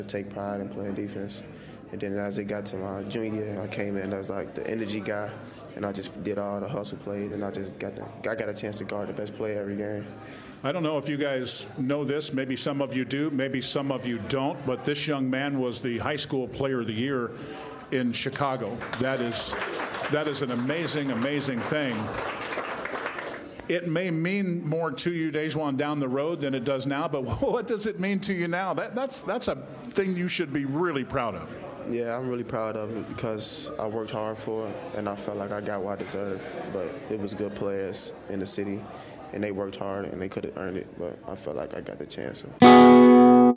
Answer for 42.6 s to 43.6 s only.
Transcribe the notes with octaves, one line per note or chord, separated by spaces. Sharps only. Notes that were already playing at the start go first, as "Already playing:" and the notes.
B3 F#4 G#4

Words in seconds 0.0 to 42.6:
take pride in playing defense. And then as it got to my junior year, I came in as like the energy guy, and I just did all the hustle plays, and I just got the, I got a chance to guard the best player every game. I don't know if you guys know this. Maybe some of you do. Maybe some of you don't. But this young man was the high school player of the year in Chicago. That is, that is an amazing, amazing thing it may mean more to you, DaJuan, down the road than it does now. But what does it mean to you now? That, that's that's a thing you should be really proud of. Yeah, I'm really proud of it because I worked hard for it, and I felt like I got what I deserved. But it was good players in the city, and they worked hard, and they could have earned it. But I felt like I got the chance.